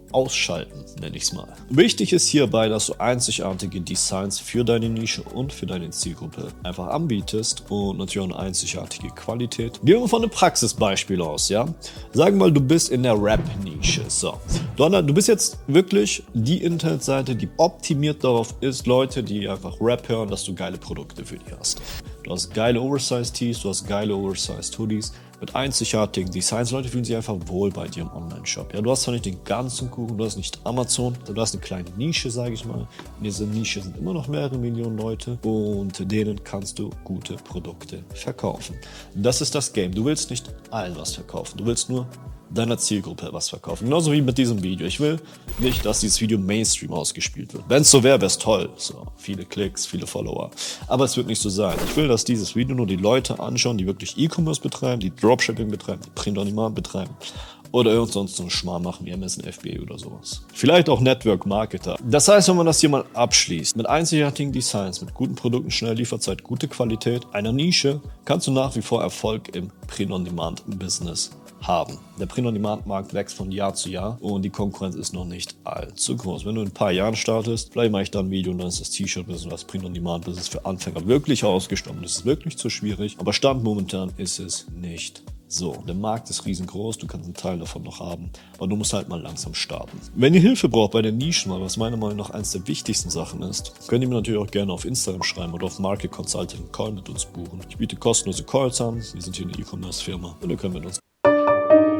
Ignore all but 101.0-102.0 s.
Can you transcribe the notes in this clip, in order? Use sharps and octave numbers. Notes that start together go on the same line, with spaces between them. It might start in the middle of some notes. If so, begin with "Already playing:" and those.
D4 D5 D6
D5 D6
D4 D#4 D#5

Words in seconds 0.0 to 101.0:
ausschalten, nenne ich es mal. Wichtig ist hierbei, dass du einzigartige Designs für deine Nische und für deine Zielgruppe einfach anbietest und natürlich auch eine einzigartige Qualität. Gehen wir von einem Praxisbeispiel aus, ja? Sagen wir mal, du bist in der Rap-Nische. So. Donner, du bist jetzt wirklich die Internetseite, die optimiert darauf ist, Leute, die einfach Rap hören, dass du geile Produkte für die hast. Du hast geile Oversized Tees, du hast geile Oversized Hoodies mit einzigartigen Designs. Leute fühlen sich einfach wohl bei dir im Online-Shop. Ja, du hast zwar nicht den ganzen Kuchen, du hast nicht Amazon, du hast eine kleine Nische, sage ich mal. In dieser Nische sind immer noch mehrere Millionen Leute und denen kannst du gute Produkte verkaufen. Das ist das Game. Du willst nicht allen was verkaufen. Du willst nur deiner Zielgruppe was verkaufen. Genauso wie mit diesem Video. Ich will nicht, dass dieses Video Mainstream ausgespielt wird. Wenn es so wäre, wäre es toll. So, viele Klicks, viele Follower. Aber es wird nicht so sein. Ich will, dass dieses Video nur die Leute anschauen, die wirklich E-Commerce betreiben, die Dropshipping betreiben, die Print-on-Demand betreiben. Oder irgend sonst so einen Schmarrn machen wie Amazon FBA oder sowas. Vielleicht auch Network Marketer. Das heißt, wenn man das hier mal abschließt, mit einzigartigen Designs, mit guten Produkten, schnell Lieferzeit, gute Qualität, einer Nische, kannst du nach wie vor Erfolg im Print-on-Demand-Business haben. Der Print-on-Demand-Markt wächst von Jahr zu Jahr und die Konkurrenz ist noch nicht allzu groß. Wenn du in ein paar Jahren startest, vielleicht mache ich da ein Video und dann ist das T-Shirt-Business, das Print-on-Demand-Business für Anfänger wirklich ausgestorben. Das ist wirklich zu schwierig, aber Stand momentan ist es nicht so, der Markt ist riesengroß, du kannst einen Teil davon noch haben, aber du musst halt mal langsam starten. Wenn ihr Hilfe braucht bei den Nischen, weil was meiner Meinung nach eines der wichtigsten Sachen ist, könnt ihr mir natürlich auch gerne auf Instagram schreiben oder auf Market Consulting Call mit uns buchen. Ich biete kostenlose Calls an, wir sind hier eine E-Commerce-Firma und ihr könnt mit uns